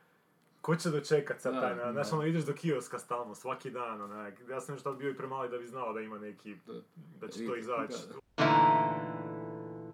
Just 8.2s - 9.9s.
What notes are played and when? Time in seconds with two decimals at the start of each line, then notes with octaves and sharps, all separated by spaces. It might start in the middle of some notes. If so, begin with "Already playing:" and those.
8.38 A#2 D3 E3 A3 D#4 E4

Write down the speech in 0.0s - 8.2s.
ko će dočekat sad Da, taj, na- da. znaš ono ideš do kioska stalno, svaki dan, onak. Ja sam još tad bio i premali da bi znao da ima neki, da će to Da, izaći da.